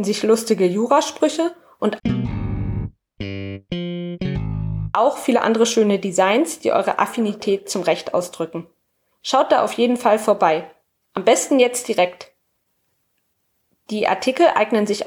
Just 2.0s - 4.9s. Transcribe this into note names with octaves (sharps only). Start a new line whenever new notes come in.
B2 G3 A#3
D1 G1 D2
G2
F3
C#3 F#3
G#1